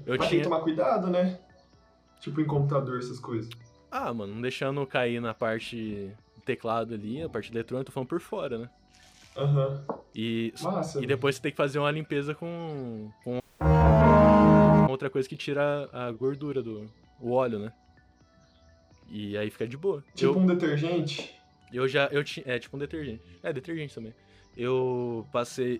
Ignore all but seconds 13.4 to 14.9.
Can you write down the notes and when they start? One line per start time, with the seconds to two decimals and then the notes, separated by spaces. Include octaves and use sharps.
13.61 D#2 A#3
13.80 D#2 A3
14.00 G#3 A#3
14.20 D#4
14.40 D#3
14.60 D#3
14.69 G#3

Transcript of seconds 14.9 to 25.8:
outra coisa que tira a gordura do o óleo, né? E aí fica de boa. Tipo eu, um detergente. eu já. Eu tinha. É tipo um detergente. É, detergente também. Eu passei.